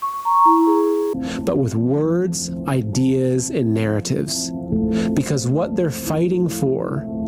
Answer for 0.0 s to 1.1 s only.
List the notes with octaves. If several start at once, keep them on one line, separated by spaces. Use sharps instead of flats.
C#6
A#5
E4
G#4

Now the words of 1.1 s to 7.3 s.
but with words, ideas, and narratives. Because what they're fighting for